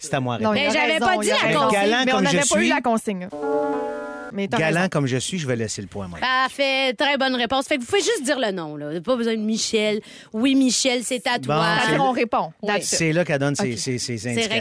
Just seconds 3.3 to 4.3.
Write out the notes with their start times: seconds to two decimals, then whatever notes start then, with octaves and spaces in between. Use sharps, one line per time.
3.32 D3
3.42 C#4
3.52 D3
3.62 C#4
3.73 B3